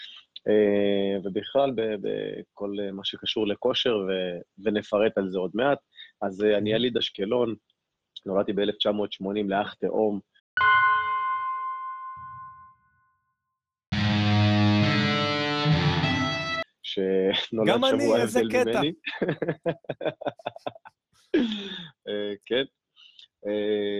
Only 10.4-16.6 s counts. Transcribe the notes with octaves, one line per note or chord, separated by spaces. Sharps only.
C6 F#6
G#2
D3
F2
E5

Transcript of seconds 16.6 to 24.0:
שנולד שבוע הבדל ממני. כן.